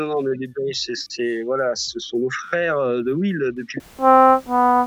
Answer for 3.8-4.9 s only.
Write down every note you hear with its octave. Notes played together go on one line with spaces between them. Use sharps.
C4
B3